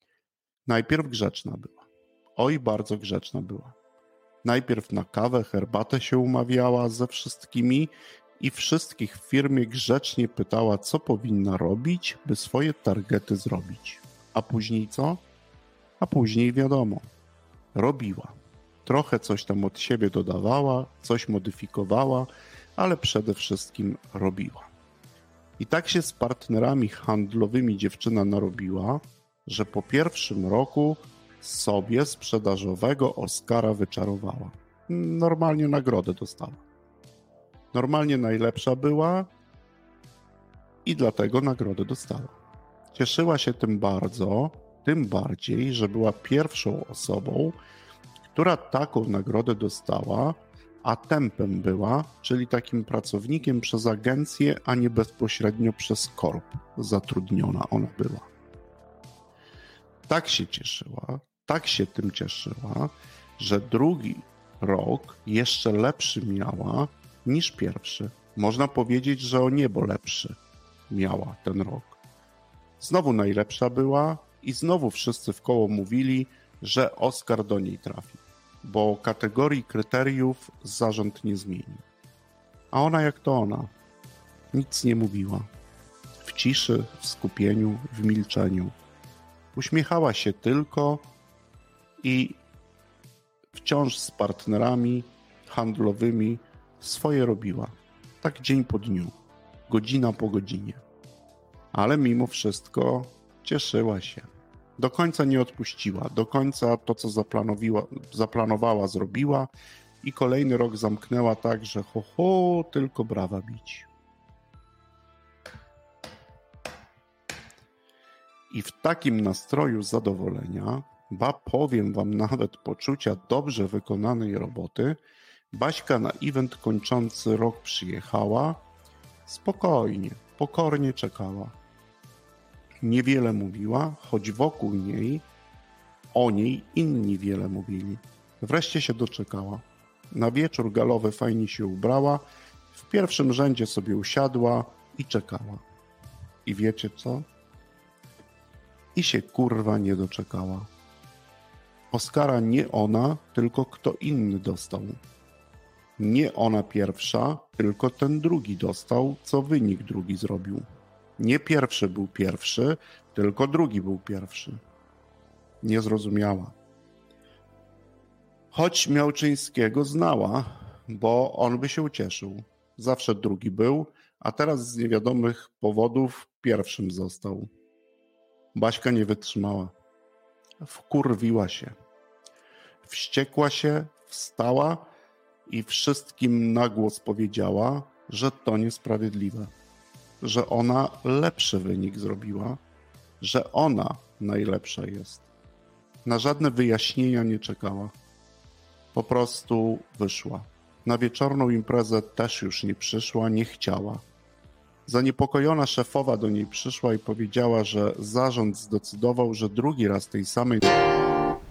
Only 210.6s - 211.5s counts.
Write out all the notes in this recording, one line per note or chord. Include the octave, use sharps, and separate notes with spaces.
D#2 A#2 D3 F4 G4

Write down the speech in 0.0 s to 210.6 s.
Najpierw grzeczna była. Oj, bardzo grzeczna była. Najpierw na kawę, herbatę się umawiała ze wszystkimi i wszystkich w firmie grzecznie pytała, co powinna robić, by swoje targety zrobić. A później co? A później wiadomo, robiła. Trochę coś tam od siebie dodawała, coś modyfikowała, ale przede wszystkim robiła. I tak się z partnerami handlowymi dziewczyna narobiła, że po pierwszym roku sobie sprzedażowego Oscara wyczarowała. Normalnie nagrodę dostała. Normalnie najlepsza była i dlatego nagrodę dostała. Cieszyła się tym bardzo, tym bardziej, że była pierwszą osobą, która taką nagrodę dostała, a tempem była, czyli takim pracownikiem przez agencję, a nie bezpośrednio przez korp zatrudniona ona była. Tak się cieszyła, tak się tym cieszyła, że drugi rok jeszcze lepszy miała niż pierwszy. Można powiedzieć, że o niebo lepszy miała ten rok. Znowu najlepsza była i znowu wszyscy w koło mówili, że Oscar do niej trafi, bo kategorii kryteriów zarząd nie zmienił. A ona jak to ona, nic nie mówiła. W ciszy, w skupieniu, w milczeniu. Uśmiechała się tylko i wciąż z partnerami handlowymi swoje robiła. Tak dzień po dniu, godzina po godzinie. Ale mimo wszystko cieszyła się do końca nie odpuściła, do końca to, co zaplanowała, zrobiła. I kolejny rok zamknęła tak, że ho, ho, tylko brawa bić. I w takim nastroju zadowolenia, ba powiem wam nawet poczucia dobrze wykonanej roboty, Baśka na event kończący rok przyjechała, spokojnie, pokornie czekała niewiele mówiła, choć wokół niej, o niej inni wiele mówili. Wreszcie się doczekała. Na wieczór galowy fajnie się ubrała, w pierwszym rzędzie sobie usiadła i czekała. I wiecie co? I się kurwa nie doczekała. Oskara nie ona, tylko kto inny dostał. Nie ona pierwsza, tylko ten drugi dostał, co wynik drugi zrobił. Nie pierwszy był pierwszy, tylko drugi był pierwszy. Nie zrozumiała. Choć Miałczyńskiego znała, bo on by się ucieszył. Zawsze drugi był, a teraz z niewiadomych powodów pierwszym został. Baśka nie wytrzymała. Wkurwiła się. Wściekła się, wstała i wszystkim na głos powiedziała, że to niesprawiedliwe, że ona lepszy wynik zrobiła, że ona najlepsza jest. Na żadne wyjaśnienia nie czekała. Po prostu wyszła. Na wieczorną imprezę też już nie przyszła, nie chciała. Zaniepokojona szefowa do niej przyszła i powiedziała, że zarząd zdecydował, że drugi raz tej samej